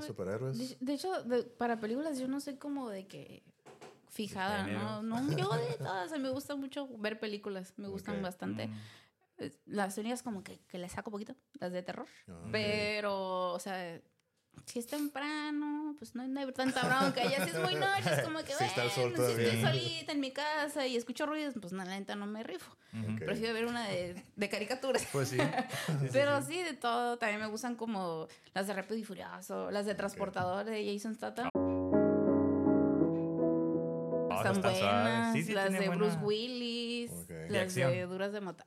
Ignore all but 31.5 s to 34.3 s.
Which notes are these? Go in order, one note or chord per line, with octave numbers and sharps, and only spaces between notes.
F#2
D#3 G#3 C#4
F#2
D#3 G#3 C#4
E3
B3 E4
E3
B3 E4